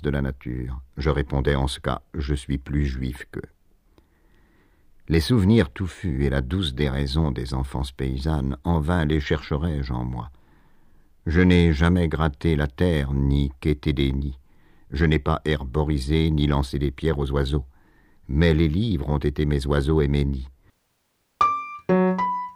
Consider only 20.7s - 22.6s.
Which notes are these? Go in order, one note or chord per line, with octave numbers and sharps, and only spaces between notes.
D6
F#3
B5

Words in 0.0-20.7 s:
de la nature. Je répondais en ce cas, je suis plus juif qu'eux. Les souvenirs touffus et la douce déraison des enfances paysannes, en vain les chercherai-je en moi. Je n'ai jamais gratté la terre, ni quêté des nids. Je n'ai pas herborisé ni lancé des pierres aux oiseaux, mais les livres ont été mes oiseaux et mes nids,